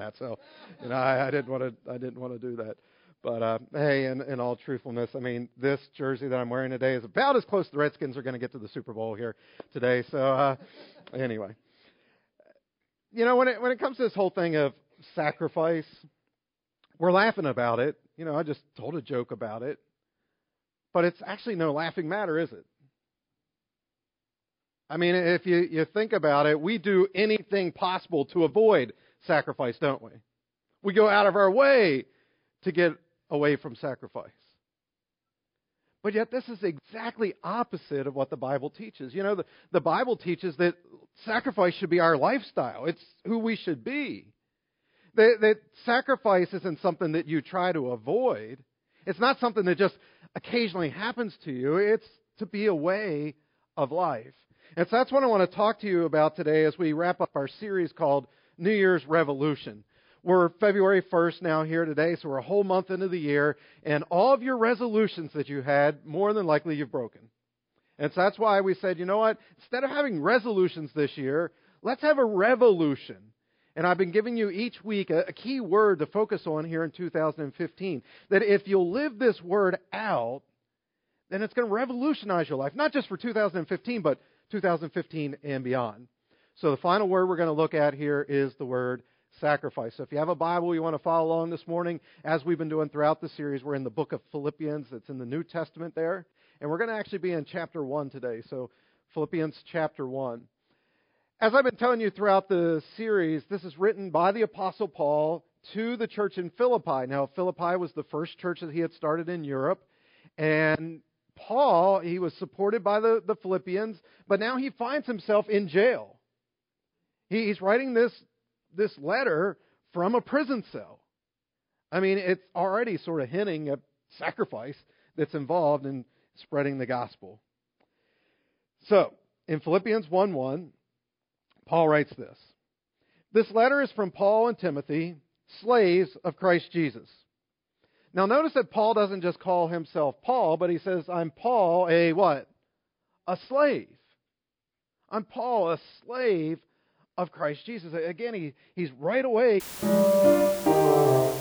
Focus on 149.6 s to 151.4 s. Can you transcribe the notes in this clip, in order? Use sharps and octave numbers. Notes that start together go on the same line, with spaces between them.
F3 G3 G#3
D4 F4
D#3 D#4 G4
D3
C3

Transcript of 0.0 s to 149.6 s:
that. So, you know, I, I didn't want to, I didn't want to do that. But uh, hey, in, in all truthfulness, I mean, this jersey that I'm wearing today is about as close the Redskins are going to get to the Super Bowl here today. So, uh, anyway, you know, when it when it comes to this whole thing of sacrifice, we're laughing about it. You know, I just told a joke about it, but it's actually no laughing matter, is it? I mean, if you, you think about it, we do anything possible to avoid sacrifice, don't we? We go out of our way to get away from sacrifice. But yet, this is exactly opposite of what the Bible teaches. You know, the, the Bible teaches that sacrifice should be our lifestyle, it's who we should be. That, that sacrifice isn't something that you try to avoid, it's not something that just occasionally happens to you, it's to be a way of life. And so that's what I want to talk to you about today as we wrap up our series called New Year's Revolution. We're February 1st now here today, so we're a whole month into the year, and all of your resolutions that you had, more than likely you've broken. And so that's why we said, you know what? Instead of having resolutions this year, let's have a revolution. And I've been giving you each week a, a key word to focus on here in 2015. That if you'll live this word out, then it's going to revolutionize your life. Not just for 2015, but 2015 and beyond. So the final word we're going to look at here is the word sacrifice. So if you have a Bible you want to follow along this morning, as we've been doing throughout the series, we're in the book of Philippians. that's in the New Testament there. And we're going to actually be in chapter 1 today. So Philippians chapter 1. As I've been telling you throughout the series, this is written by the Apostle Paul to the church in Philippi. Now, Philippi was the first church that he had started in Europe. And Paul, he was supported by the, the Philippians, but now he finds himself in jail. He, he's writing this, this letter from a prison cell. I mean, it's already sort of hinting at sacrifice that's involved in spreading the gospel. So, in Philippians 1 1, Paul writes this This letter is from Paul and Timothy, slaves of Christ Jesus now notice that Paul doesn't just call himself Paul, but he says, I'm Paul, a what? A slave. I'm Paul, a slave of Christ Jesus. Again, he, he's right away